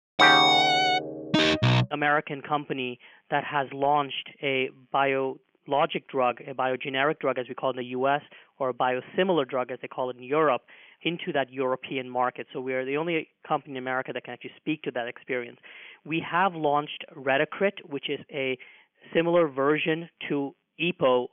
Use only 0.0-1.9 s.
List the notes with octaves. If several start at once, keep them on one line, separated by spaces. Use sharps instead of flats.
D#2 C#3 G4 F#5
D#4 G4 D#5
B1